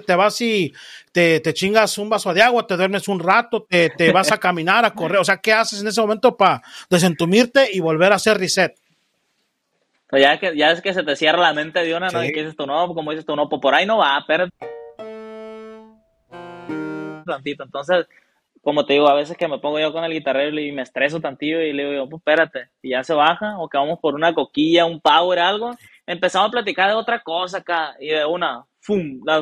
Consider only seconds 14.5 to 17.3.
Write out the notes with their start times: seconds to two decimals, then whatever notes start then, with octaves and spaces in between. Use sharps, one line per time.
14.62 A#4 D5 F#5
14.99 A3 E5
16.31 B2 F3
16.69 D#3 G3 D#4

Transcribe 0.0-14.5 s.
¿Te vas y te, te, chingas un vaso de agua, te duermes un rato, te, te vas a caminar, a correr? O sea, ¿qué haces en ese momento para desentumirte y volver a hacer reset? Pues ya, que, ya es que se te cierra la mente de una, ¿no? Y que dices tú, no, como dices tú, no, pues por ahí no va, espérate